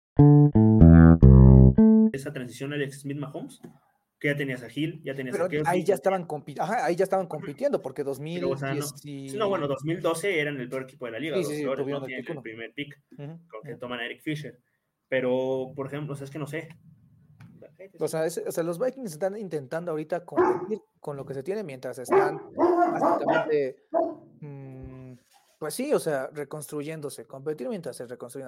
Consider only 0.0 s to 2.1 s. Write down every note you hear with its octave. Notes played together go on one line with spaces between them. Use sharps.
D3
A2
E2
C2
A3